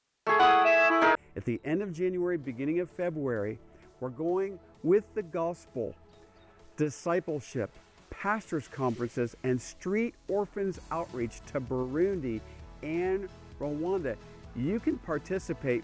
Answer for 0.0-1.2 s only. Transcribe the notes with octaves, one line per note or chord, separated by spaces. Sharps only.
A3 G#4
E4 F#5 D#6
E5
E4
D#4 G#4 A#4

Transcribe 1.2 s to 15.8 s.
at the end of January, beginning of February. We're going with the gospel, discipleship, pastors' conferences, and street orphans outreach to Burundi and Rwanda. You can participate.